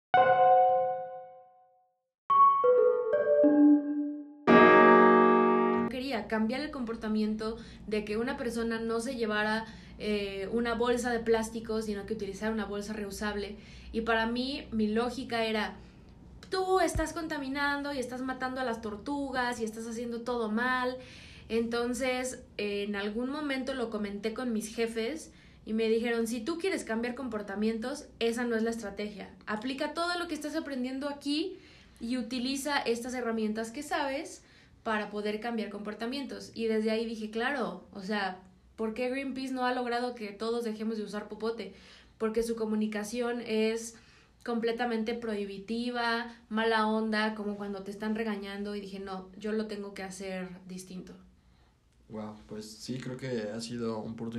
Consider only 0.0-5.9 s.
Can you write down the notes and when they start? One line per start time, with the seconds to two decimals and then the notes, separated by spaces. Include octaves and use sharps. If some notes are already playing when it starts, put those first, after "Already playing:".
0.14 C5 F#5
2.30 C#6
2.64 B4
2.78 A4
3.13 D5
3.43 D4
4.47 F#3 A#3 D#4 G#4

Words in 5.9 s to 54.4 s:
quería, cambiar el comportamiento de que una persona no se llevara eh, una bolsa de plástico, sino que utilizara una bolsa reusable y para mí, mi lógica era, tú estás contaminando y estás matando a las tortugas y estás haciendo todo mal. Entonces, en algún momento lo comenté con mis jefes y me dijeron, si tú quieres cambiar comportamientos, esa no es la estrategia. Aplica todo lo que estás aprendiendo aquí y utiliza estas herramientas que sabes para poder cambiar comportamientos. Y desde ahí dije, claro, o sea, ¿por qué Greenpeace no ha logrado que todos dejemos de usar popote? porque su comunicación es completamente prohibitiva, mala onda, como cuando te están regañando y dije, no, yo lo tengo que hacer distinto. Wow, pues sí, creo que ha sido un punto,